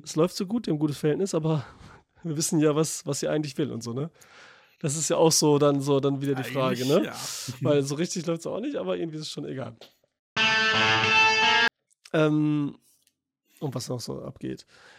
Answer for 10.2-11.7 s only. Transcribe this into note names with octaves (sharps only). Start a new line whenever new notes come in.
A3
A2
A4
A#3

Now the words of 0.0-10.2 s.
Es läuft so gut, wir haben ein gutes Verhältnis, aber wir wissen ja, was, was sie eigentlich will und so, ne? Das ist ja auch so dann so dann wieder die Frage, Eigentlich, ne? Ja. Weil so richtig läuft es auch nicht, aber irgendwie ist es schon egal.